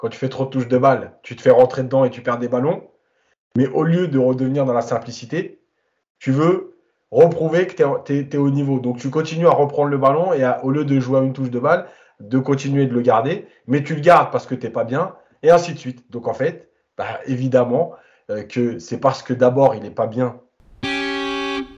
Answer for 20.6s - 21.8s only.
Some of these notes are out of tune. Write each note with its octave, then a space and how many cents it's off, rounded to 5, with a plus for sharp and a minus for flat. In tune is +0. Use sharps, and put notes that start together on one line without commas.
C#4 +0 G4 +0